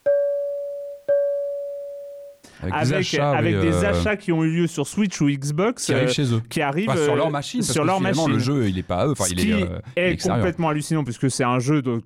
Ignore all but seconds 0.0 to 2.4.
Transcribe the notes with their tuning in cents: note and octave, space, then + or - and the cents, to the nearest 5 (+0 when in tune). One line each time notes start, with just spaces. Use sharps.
C#5 +45
C#5 +40